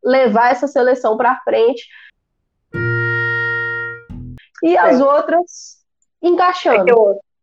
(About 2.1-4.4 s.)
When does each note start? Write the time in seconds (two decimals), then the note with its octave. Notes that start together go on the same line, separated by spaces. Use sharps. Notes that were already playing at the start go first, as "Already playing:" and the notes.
2.74 A#2 F4 A#4
4.10 E1